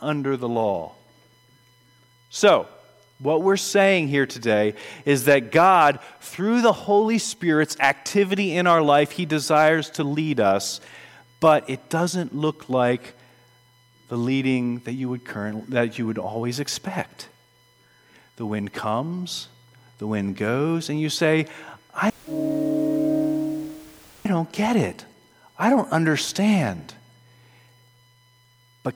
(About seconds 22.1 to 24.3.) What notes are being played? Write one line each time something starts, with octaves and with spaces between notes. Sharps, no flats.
D3 C#4 D#4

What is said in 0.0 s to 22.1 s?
under the law. So, what we're saying here today is that God, through the Holy Spirit's activity in our life, He desires to lead us, but it doesn't look like the leading that you would current, that you would always expect. The wind comes, the wind goes, and you say, I